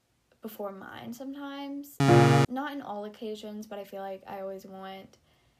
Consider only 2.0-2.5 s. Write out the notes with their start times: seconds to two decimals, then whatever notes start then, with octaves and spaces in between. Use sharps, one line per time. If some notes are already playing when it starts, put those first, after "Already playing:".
Already playing: C#3
2.08 A#2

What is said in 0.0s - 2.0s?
before mine sometimes.